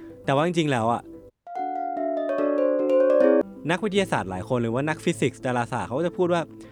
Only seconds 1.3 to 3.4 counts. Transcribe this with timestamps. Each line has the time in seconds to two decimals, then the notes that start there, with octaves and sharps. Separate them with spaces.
1.47 F5
1.56 D4 F#4 A4 F#5
1.76 F5
1.97 D4 F#4 A4 E5
2.17 D#5
2.29 C#5
2.38 D4 F#4 A4 D5
2.58 C5
2.79 D4 F#4 A4
2.90 C5
3.00 C#5
3.10 D5
3.20 C4 E4 G#4 C#5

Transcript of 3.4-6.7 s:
นักวิทยาศาสตร์หลายคนหรือว่านักฟิสิกส์ดาราศาสตร์เขาก็จะพูดว่า